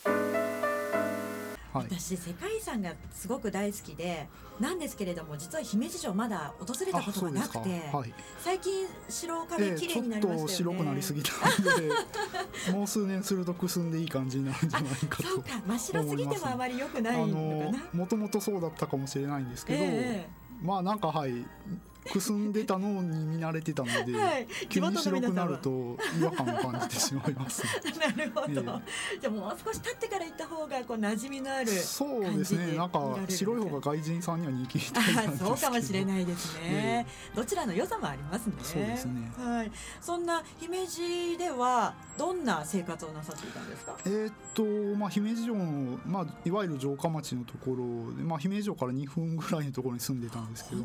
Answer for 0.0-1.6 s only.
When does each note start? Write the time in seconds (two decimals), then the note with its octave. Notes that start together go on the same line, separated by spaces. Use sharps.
0.05 G#2 G#3 B3 D4 D5
0.34 E5
0.63 D5
0.92 G#2 G#3 B3 D4 E5